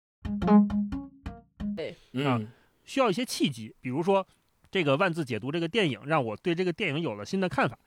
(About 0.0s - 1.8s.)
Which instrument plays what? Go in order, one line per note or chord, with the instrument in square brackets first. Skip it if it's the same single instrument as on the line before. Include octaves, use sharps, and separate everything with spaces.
[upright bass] G#3
F3
G#3
G#3
C#4
A#3
G#3